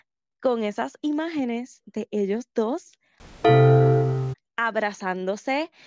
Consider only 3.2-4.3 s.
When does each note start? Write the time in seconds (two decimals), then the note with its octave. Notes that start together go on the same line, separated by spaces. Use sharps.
3.44 C3 E4 A4 F5